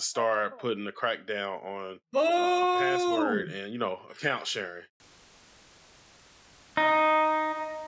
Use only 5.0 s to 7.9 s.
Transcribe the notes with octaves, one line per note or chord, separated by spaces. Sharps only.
D#4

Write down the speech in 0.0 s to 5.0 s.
start putting a crackdown on uh, password and you know account sharing.